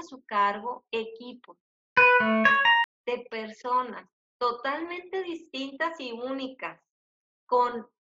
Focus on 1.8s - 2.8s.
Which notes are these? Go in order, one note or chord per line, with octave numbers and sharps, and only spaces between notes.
B4
A3
C#5
A#5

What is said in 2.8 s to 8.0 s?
de personas totalmente distintas y únicas, con